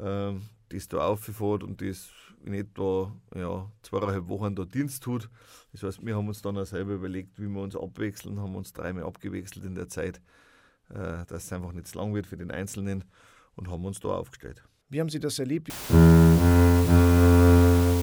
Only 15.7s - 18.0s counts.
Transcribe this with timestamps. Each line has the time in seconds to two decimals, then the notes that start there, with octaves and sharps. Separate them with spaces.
15.91 E2
16.39 F2
16.87 F2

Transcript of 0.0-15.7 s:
äh, das da auffährt und das in etwa ja, zweieinhalb Wochen da Dienst tut. Das heißt, wir haben uns dann auch selber überlegt, wie wir uns abwechseln, haben uns dreimal abgewechselt in der Zeit äh, dass es einfach nicht zu lang wird für den Einzelnen und haben uns da aufgestellt. Wie haben Sie das erlebt?